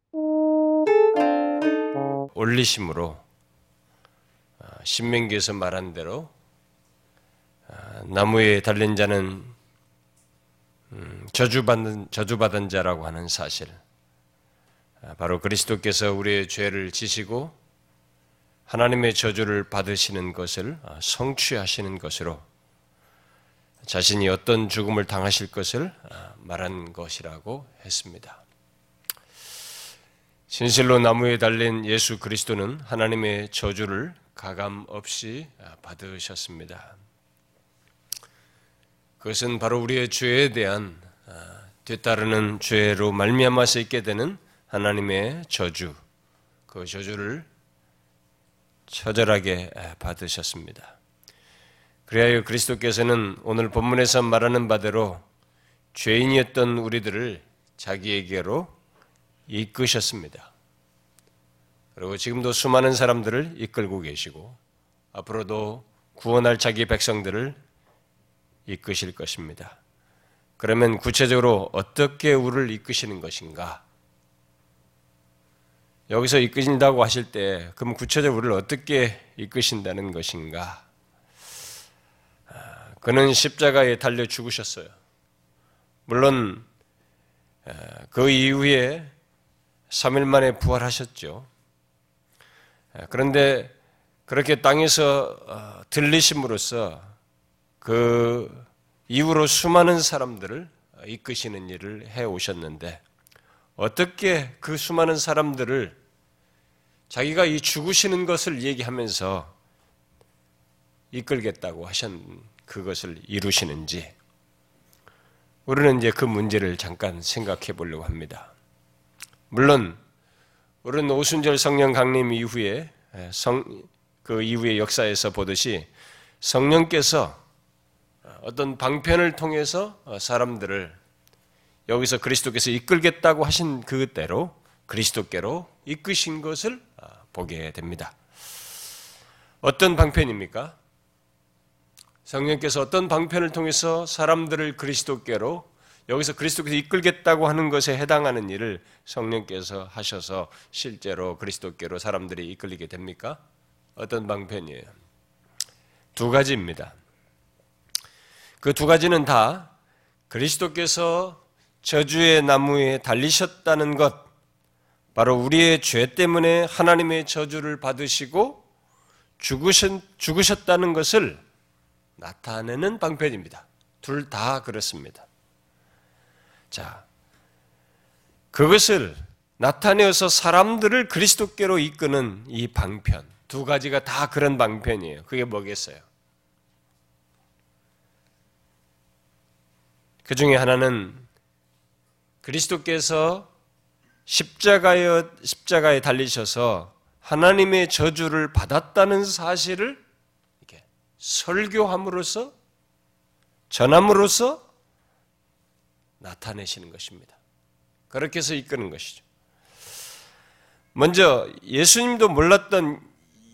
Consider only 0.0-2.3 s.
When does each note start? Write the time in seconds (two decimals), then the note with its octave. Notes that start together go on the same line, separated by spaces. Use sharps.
0.15 D#4
0.87 G#4 A4
1.16 C4 D4 F4
1.62 D#4 A4
1.95 C#3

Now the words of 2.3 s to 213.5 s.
올리심으로 신명기에서 말한 대로 나무에 달린 자는 음, 저주받는 저주받은 자라고 하는 사실. 아, 바로 그리스도께서 우리의 죄를 지시고 하나님의 저주를 받으시는 것을 아, 성취하시는 것으로 자신이 어떤 죽음을 당하실 것을 아, 말한 것이라고 했습니다. 진실로 나무에 달린 예수 그리스도는 하나님의 저주를 가감 없이 받으셨습니다. 그것은 바로 우리의 죄에 대한 아, 뒤따르는 죄로 말미암아서 있게 되는 하나님의 저주, 그 저주를 처절하게 받으셨습니다. 그래야 그리스도께서는 오늘 본문에서 말하는 바대로 죄인이었던 우리들을 자기에게로 이끄셨습니다. 그리고 지금도 수많은 사람들을 이끌고 계시고 앞으로도 구원할 자기 백성들을 이끄실 것입니다. 그러면 구체적으로 어떻게 우리를 이끄시는 것인가? 여기서 이끄신다고 하실 때, 그럼 구체적으로 우리를 어떻게 이끄신다는 것인가? 아, 그는 십자가에 달려 죽으셨어요. 물론, 아, 그 이후에 3일 만에 부활하셨죠. 아, 그런데 그렇게 땅에서 어, 들리심으로써 그 이후로 수많은 사람들을 이끄시는 일을 해 오셨는데 어떻게 그 수많은 사람들을 자기가 이 죽으시는 것을 얘기하면서 이끌겠다고 하신 그것을 이루시는지 우리는 이제 그 문제를 잠깐 생각해 보려고 합니다. 물론 우리는 오순절 성령 강림 이후에 성, 그 이후의 역사에서 보듯이 성령께서 어떤 방편을 통해서 사람들을 여기서 그리스도께서 이끌겠다고 하신 그대로 그리스도께로 이끄신 것을 보게 됩니다. 어떤 방편입니까? 성령께서 어떤 방편을 통해서 사람들을 그리스도께로 여기서 그리스도께서 이끌겠다고 하는 것에 해당하는 일을 성령께서 하셔서 실제로 그리스도께로 사람들이 이끌리게 됩니까? 어떤 방편이에요? 두 가지입니다. 그두 가지는 다 그리스도께서 저주의 나무에 달리셨다는 것, 바로 우리의 죄 때문에 하나님의 저주를 받으시고 죽으셨, 죽으셨 다는 것을 나타내는 방편입니다. 둘다 그렇습니다. 자, 그것을 나타내어서 사람들을 그리스도께로 이끄는 이 방편, 두 가지가 다 그런 방편이에요. 그게 뭐겠어요? 그 중에 하나는 그리스도께서 십자가에, 십자가에 달리셔서 하나님의 저주를 받았다는 사실을 이렇게 설교함으로써 전함으로써 나타내시는 것입니다. 그렇게 해서 이끄는 것이죠. 먼저 예수님도 몰랐던